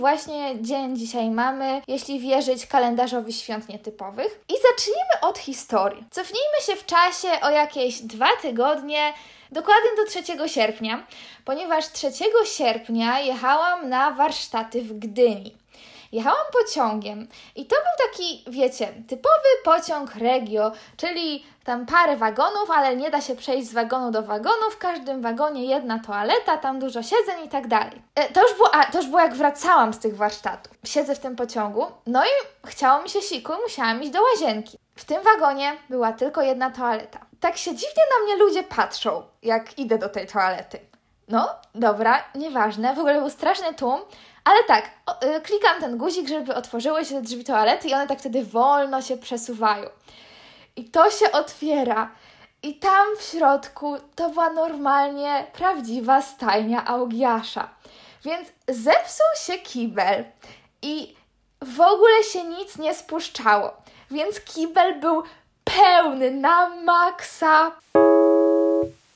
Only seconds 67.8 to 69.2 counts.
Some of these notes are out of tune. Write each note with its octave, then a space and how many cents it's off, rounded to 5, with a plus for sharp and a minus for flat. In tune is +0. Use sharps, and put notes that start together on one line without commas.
E4 +0 G#4 +0 C#5 +0